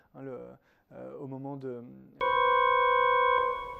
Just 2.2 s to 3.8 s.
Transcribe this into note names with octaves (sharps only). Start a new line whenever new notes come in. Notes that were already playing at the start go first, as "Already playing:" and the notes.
B4 C5 C#6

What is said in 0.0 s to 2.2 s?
hein, au moment de,